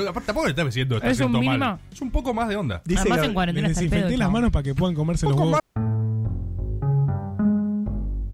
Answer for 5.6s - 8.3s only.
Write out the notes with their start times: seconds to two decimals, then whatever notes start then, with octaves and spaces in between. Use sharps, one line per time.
5.76 A2
6.25 F1
6.58 G#1
6.82 C#3
7.08 G2
7.39 G#3
7.86 G1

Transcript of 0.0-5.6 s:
Aparte, tampoco le estás diciendo está Es un haciendo mal. mínimo. Es un poco más de onda. Dice Además, Gab- en cuarentena está el pedo. Desinfecté las manos para que puedan comerse los poco huevos.